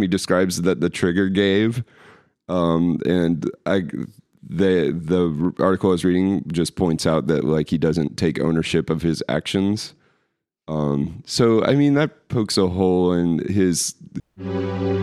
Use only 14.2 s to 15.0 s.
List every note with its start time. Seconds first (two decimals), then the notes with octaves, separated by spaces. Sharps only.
14.36 G2 F#3 C#4 G4 B4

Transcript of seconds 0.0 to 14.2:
He describes that the trigger gave, um, and I the the article I was reading just points out that like he doesn't take ownership of his actions. Um, so I mean that pokes a hole in his